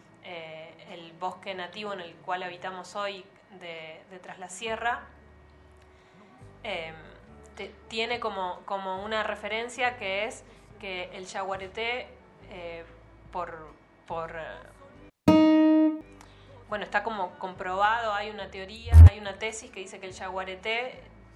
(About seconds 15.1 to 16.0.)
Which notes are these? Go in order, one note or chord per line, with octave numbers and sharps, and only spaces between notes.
D#4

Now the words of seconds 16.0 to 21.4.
bueno, está como comprobado, hay una teoría, hay una tesis que dice que el yaguareté